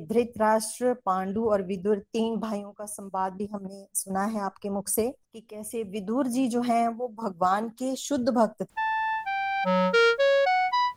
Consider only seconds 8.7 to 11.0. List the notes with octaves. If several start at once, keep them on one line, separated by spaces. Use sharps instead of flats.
A5
G5
F#3
A#4
C#5
F#5
B5